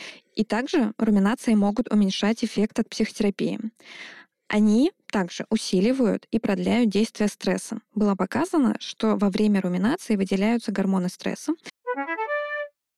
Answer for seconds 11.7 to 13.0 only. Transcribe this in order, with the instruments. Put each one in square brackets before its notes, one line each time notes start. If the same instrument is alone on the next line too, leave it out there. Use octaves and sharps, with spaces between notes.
[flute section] B4
C#4
E4
A4
D5